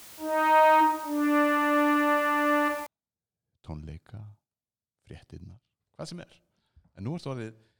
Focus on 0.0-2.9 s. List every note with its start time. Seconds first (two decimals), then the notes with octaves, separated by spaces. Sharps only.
0.20 D#4
1.05 D4